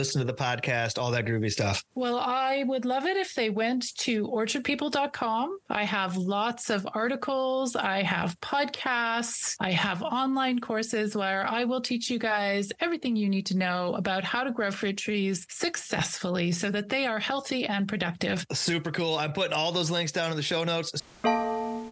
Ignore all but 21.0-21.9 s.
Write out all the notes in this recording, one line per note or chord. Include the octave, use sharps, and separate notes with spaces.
A#3 A4 F5 A5